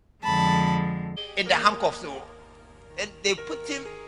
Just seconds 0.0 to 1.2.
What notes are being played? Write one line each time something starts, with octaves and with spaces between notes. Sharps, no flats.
F2 D3 F3 G#3 A5 B5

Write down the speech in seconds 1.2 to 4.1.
In the handcuffs. Then they put him